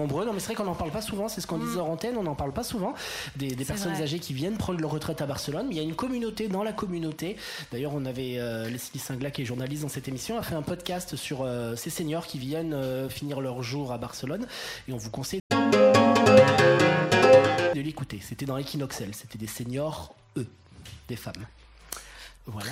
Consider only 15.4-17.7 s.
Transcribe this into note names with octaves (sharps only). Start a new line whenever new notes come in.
A#3 C#4
G#3 C4
A#3 C#4
A#3 C#4
G#3 C4
C#3
D#3
C#3 F3
D#3 F#3
F#3 A#3
G#3 C4
C#3
D#3
F3